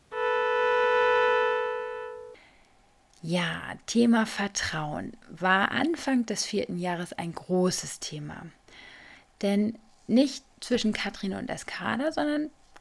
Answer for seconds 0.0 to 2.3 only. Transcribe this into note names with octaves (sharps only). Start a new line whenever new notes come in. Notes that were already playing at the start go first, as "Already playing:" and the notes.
A4 B4